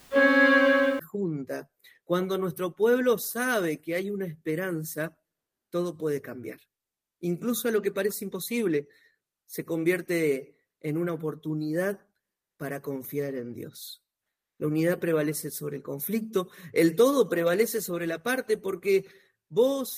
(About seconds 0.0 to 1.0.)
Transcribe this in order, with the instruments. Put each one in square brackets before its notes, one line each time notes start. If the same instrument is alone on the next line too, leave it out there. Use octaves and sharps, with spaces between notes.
[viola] C4 C#4 [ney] C#5